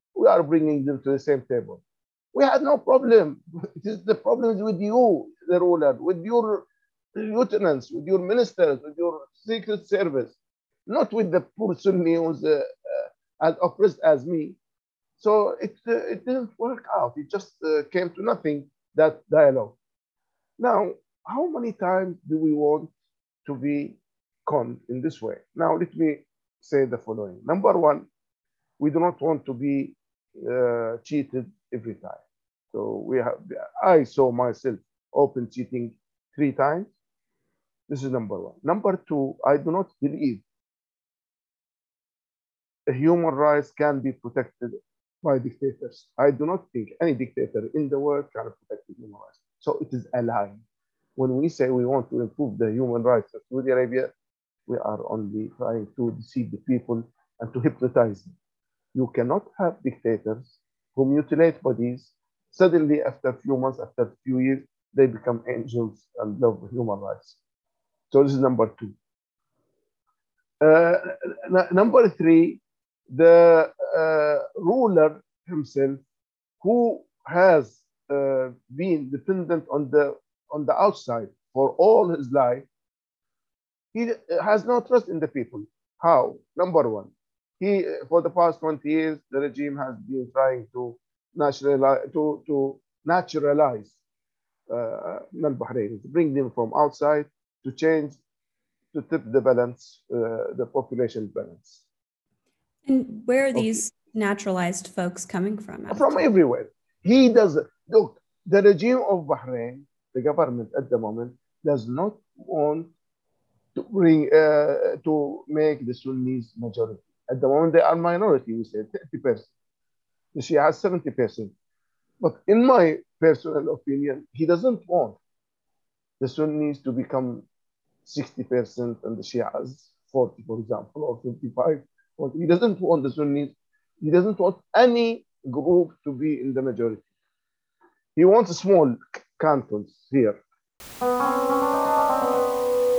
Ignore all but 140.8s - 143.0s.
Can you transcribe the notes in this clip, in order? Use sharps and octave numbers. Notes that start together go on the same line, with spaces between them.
B3
C4 C#4
C#4
D4
D#4
D4
C#4
C4
B3
B3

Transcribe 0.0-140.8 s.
we are bringing them to the same table. We had no problem. It is the problem is with you, the ruler, with your lieutenants, with your ministers, with your secret service, not with the poor Sunni who's uh, uh, as oppressed as me. So it, uh, it didn't work out. It just uh, came to nothing, that dialogue. Now, how many times do we want to be conned in this way? Now, let me say the following. Number one, we do not want to be uh, cheated every time. So we have, I saw myself open cheating three times. This is number one. Number two, I do not believe human rights can be protected by dictators. I do not think any dictator in the world can protect human rights. So it is a lie. When we say we want to improve the human rights of Saudi Arabia, we are only trying to deceive the people and to hypnotize them. You cannot have dictators who mutilate bodies. Suddenly, after a few months, after a few years, they become angels and love human rights. So this is number two. Uh, number three, the uh, ruler himself who has uh, been dependent on the on the outside for all his life he has no trust in the people. How? Number one he for the past 20 years the regime has been trying to naturalize to to naturalize uh, bahrain bring them from outside to change to tip the balance uh, the population balance and where are these naturalized folks coming from? From everywhere. He does look. The regime of Bahrain, the government at the moment, does not want to bring uh, to make the Sunnis majority. At the moment, they are minority. We say 30 percent. The Shia has 70 percent. But in my personal opinion, he doesn't want the Sunnis to become 60% and the Shias 40, for example, or 55. He doesn't want the Sunnis. He doesn't want any group to be in the majority. He wants small cantons here.